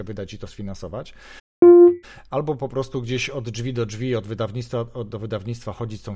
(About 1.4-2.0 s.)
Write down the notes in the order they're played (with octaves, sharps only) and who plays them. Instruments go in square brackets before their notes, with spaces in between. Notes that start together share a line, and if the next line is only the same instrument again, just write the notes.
[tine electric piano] F4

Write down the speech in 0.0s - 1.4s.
wydać i to sfinansować,